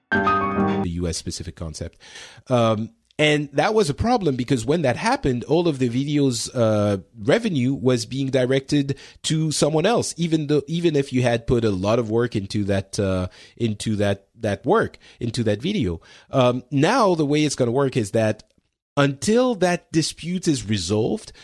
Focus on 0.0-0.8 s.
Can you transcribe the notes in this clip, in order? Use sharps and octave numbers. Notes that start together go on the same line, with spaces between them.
G2 G3 G6
D#6
C#6
G#2 D#3 G3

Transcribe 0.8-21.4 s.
a US specific concept. Um, and that was a problem because when that happened, all of the video's uh, revenue was being directed to someone else, even though even if you had put a lot of work into that uh, into that that work into that video. Um, now the way it's going to work is that until that dispute is resolved,